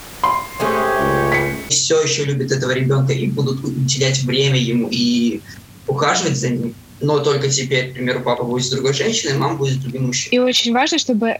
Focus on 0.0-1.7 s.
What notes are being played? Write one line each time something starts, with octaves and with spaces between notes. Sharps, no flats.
C6
C3 G#3 A3 C#4 G4 C#5
C#2
B6 C#7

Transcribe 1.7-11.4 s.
все еще любят этого ребенка и будут уделять время ему и ухаживать за ним. Но только теперь, к примеру, папа будет с другой женщиной, мама будет с другим мужчиной. И очень важно, чтобы